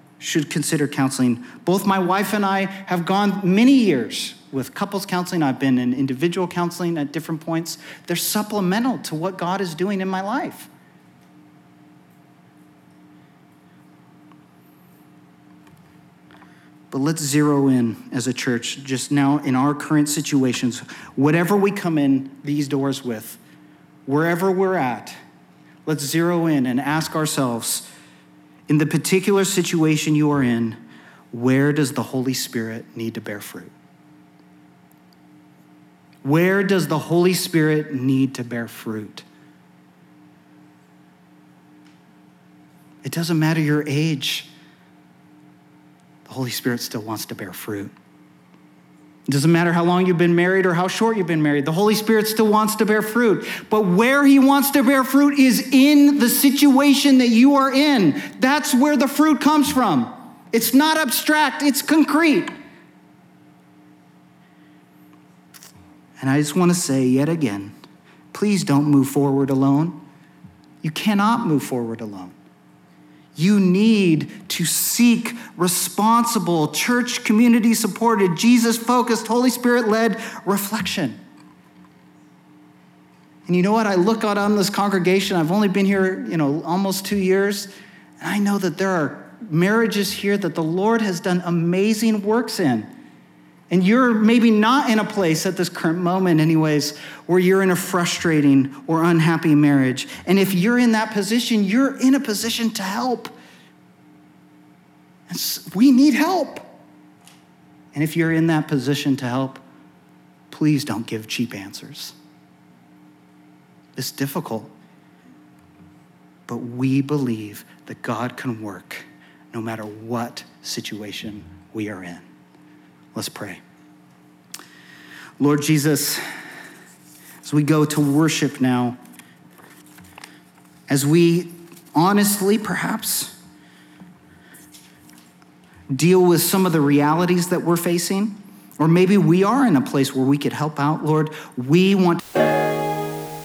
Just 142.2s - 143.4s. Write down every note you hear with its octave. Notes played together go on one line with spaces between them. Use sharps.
D#3 A#3 F#4 G#4 C#5 D#5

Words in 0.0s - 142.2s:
should consider counseling. Both my wife and I have gone many years with couples counseling. I've been in individual counseling at different points. They're supplemental to what God is doing in my life. But let's zero in as a church, just now in our current situations, whatever we come in these doors with, wherever we're at, let's zero in and ask ourselves in the particular situation you are in, where does the Holy Spirit need to bear fruit? Where does the Holy Spirit need to bear fruit? It doesn't matter your age, the Holy Spirit still wants to bear fruit. It doesn't matter how long you've been married or how short you've been married. The Holy Spirit still wants to bear fruit. But where He wants to bear fruit is in the situation that you are in. That's where the fruit comes from. It's not abstract, it's concrete. And I just want to say yet again please don't move forward alone. You cannot move forward alone. You need to seek responsible, church community supported, Jesus focused, Holy Spirit led reflection. And you know what? I look out on this congregation. I've only been here, you know, almost two years. And I know that there are marriages here that the Lord has done amazing works in. And you're maybe not in a place at this current moment, anyways, where you're in a frustrating or unhappy marriage. And if you're in that position, you're in a position to help. We need help. And if you're in that position to help, please don't give cheap answers. It's difficult. But we believe that God can work no matter what situation we are in. Let's pray. Lord Jesus, as we go to worship now, as we honestly perhaps deal with some of the realities that we're facing, or maybe we are in a place where we could help out, Lord, we want